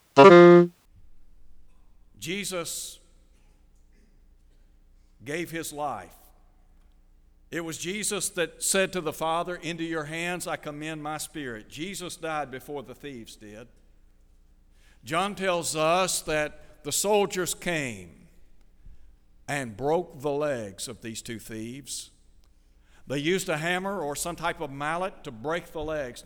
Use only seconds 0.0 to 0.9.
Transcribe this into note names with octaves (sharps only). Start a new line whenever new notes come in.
C#3
G3
F3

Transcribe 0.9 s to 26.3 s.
Jesus gave his life. It was Jesus that said to the Father, Into your hands I commend my spirit. Jesus died before the thieves did. John tells us that the soldiers came and broke the legs of these two thieves. They used a hammer or some type of mallet to break the legs.